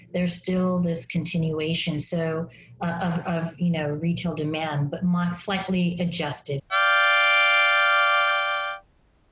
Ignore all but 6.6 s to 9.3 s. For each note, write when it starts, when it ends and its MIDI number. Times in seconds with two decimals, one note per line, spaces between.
6.73 8.73 74
6.73 8.73 77
6.73 8.73 79